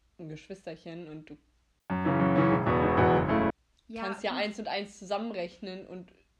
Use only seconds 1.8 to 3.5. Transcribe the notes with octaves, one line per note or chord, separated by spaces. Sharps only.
F#2
C#3 E3 C#4
F#2
C#3 E3 C#4
E1
E2 B2 B3 F#4
E1
E2 B2 B3 F#4
F#1
C#3 A3 E4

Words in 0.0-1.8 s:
ein Geschwisterchen und du